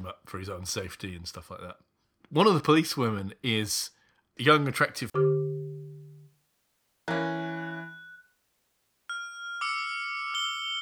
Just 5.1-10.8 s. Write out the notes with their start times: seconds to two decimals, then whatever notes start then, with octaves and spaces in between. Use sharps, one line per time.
5.14 D3 G4 D6 F6
7.08 E3 A#3 C#4 F#6
9.09 F6
9.61 D6 E6 C#7
10.34 E6 G7